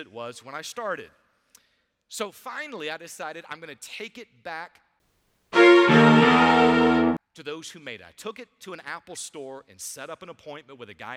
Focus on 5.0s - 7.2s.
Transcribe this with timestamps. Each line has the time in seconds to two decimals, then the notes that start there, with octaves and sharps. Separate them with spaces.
5.54 F4 A#4 C#5
5.89 D#2 A4 A#4
6.21 E2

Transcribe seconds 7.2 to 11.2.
to those who made it. I took it to an Apple store and set up an appointment with a guy